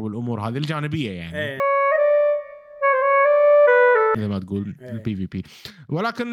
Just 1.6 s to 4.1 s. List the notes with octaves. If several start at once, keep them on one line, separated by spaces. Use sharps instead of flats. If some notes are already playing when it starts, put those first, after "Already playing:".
Already playing: C#5
D#5
D5
C#5
C5
C#5
D5
B4
A4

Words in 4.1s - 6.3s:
مثل ما تقول إيه. ال PvP ولكن